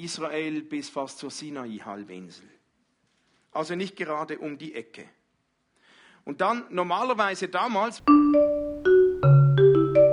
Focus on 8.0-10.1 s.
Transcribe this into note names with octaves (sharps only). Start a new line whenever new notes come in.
D4
D5
F#4
C#3
G4
E4
D5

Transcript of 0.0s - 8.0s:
Israel bis fast zur Sinai-Halbinsel. Also nicht gerade um die Ecke. Und dann normalerweise damals,